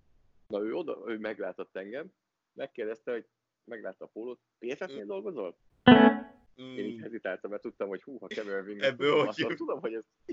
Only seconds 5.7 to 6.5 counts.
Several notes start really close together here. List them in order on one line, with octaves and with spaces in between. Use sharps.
B3 A3 C#4